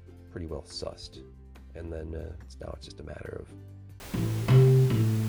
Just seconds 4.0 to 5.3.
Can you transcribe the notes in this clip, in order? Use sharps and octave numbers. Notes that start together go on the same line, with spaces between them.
A1
C3 A#3
A2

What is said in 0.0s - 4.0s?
pretty well sussed, and then uh, it's, now it's just a matter of